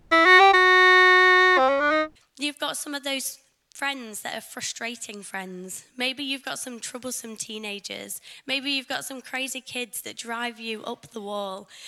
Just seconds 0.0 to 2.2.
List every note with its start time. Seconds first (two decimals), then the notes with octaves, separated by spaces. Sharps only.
0.12 E4
0.26 F#4
0.40 G4
0.54 F#4
1.58 C4
1.69 C#4
1.80 D4
1.91 D#4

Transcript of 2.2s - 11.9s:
you've got some of those friends that are frustrating friends. Maybe you've got some troublesome teenagers. Maybe you've got some crazy kids that drive you up the wall.